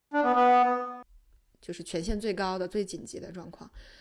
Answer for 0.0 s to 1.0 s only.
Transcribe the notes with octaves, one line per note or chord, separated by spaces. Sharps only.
D4
B3
B3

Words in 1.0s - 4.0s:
就是权限最高的、最紧急的状况。